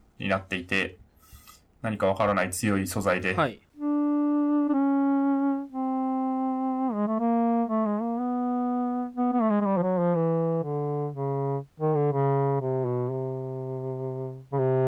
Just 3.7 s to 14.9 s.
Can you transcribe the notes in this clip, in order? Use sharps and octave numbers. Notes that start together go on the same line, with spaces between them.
D4
D4
C#4
C4
G#3
A3
A#3
A3
G#3
A#3
B3
B3
B3
A3
G#3
G#3
G3
F3
F#3
F3
E3
D3
C#3
D#3
D3
C#3
C3
B2
C3
C#3
C3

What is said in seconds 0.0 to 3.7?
になっていて、何かわからない強い素材ではい。